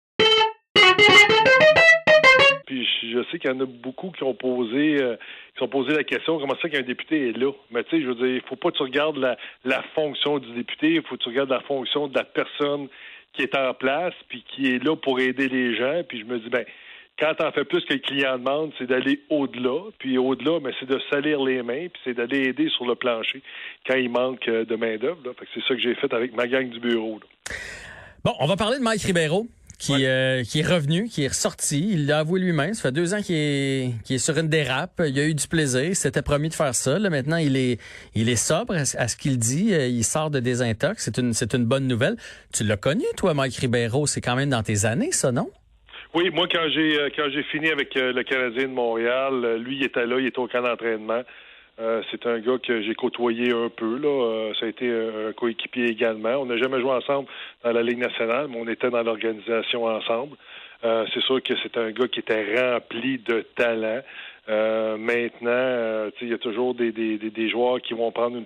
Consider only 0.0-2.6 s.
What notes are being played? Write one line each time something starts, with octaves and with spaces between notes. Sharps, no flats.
A4
G#4
F#4
G#4
F#4
G#4
A4
C5
D#5
E5
D#5
C5
C#5